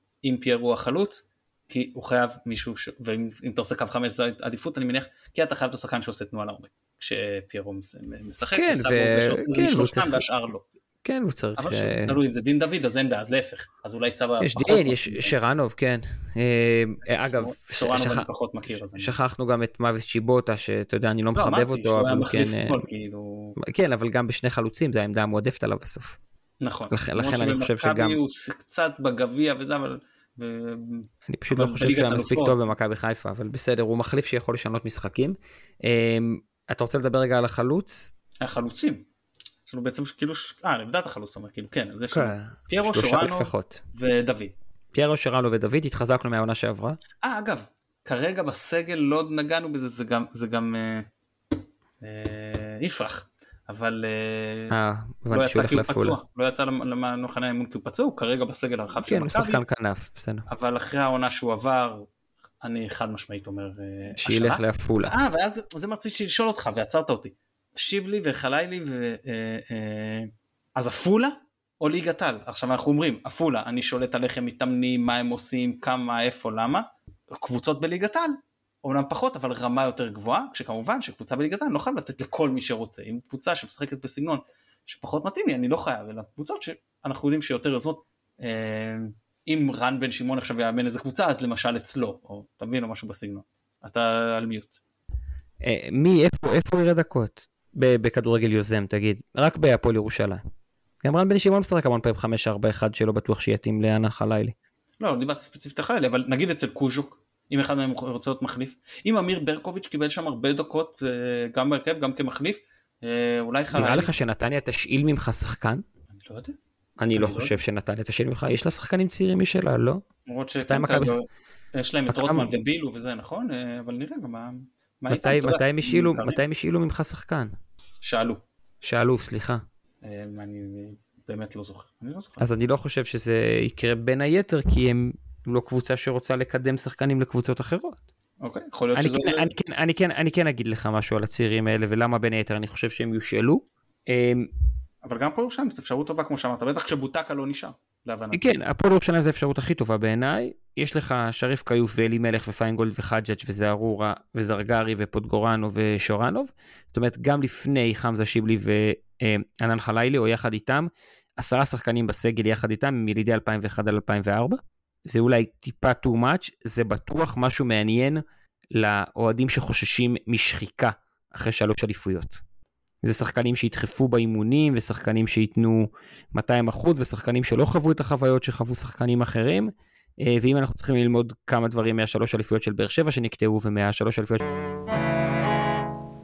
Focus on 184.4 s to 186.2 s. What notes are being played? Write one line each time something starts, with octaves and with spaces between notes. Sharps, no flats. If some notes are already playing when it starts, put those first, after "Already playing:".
Already playing: F#2 D3
D2 C#3 E3 A3
G#3